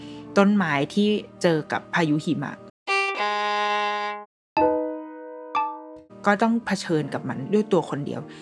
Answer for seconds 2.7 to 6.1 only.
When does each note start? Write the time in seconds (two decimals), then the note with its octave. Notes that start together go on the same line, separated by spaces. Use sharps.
2.87 G4
3.17 G#3
4.57 D#4 B4 A5
5.55 A5 D6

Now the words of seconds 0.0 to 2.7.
ต้นไม้ที่เจอกับพายุหิมะ